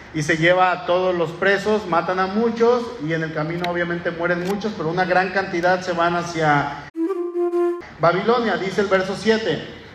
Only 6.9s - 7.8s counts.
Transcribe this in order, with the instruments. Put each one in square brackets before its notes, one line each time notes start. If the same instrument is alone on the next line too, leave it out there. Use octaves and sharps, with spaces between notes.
[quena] E4
G4
F4
F4
F4